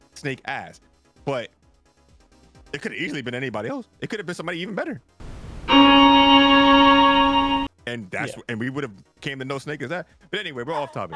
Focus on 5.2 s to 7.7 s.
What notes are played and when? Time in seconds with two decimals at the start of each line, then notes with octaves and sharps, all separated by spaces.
5.68 C#4 A#5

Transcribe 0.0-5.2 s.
Snake as. But it could have easily been anybody else. It could have been somebody even better.